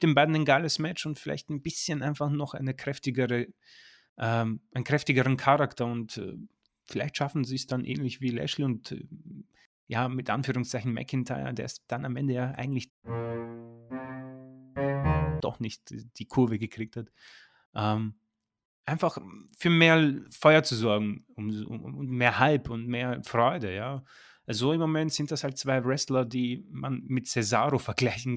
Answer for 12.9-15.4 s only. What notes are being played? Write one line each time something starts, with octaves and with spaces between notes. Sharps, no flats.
A#2
C3
C#3
D#2 D#3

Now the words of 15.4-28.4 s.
doch nicht die Kurve gekriegt hat. Ähm, einfach für mehr Feuer zu sorgen und um, um, mehr Hype und mehr Freude, ja. Also im Moment sind das halt zwei Wrestler, die man mit Cesaro vergleichen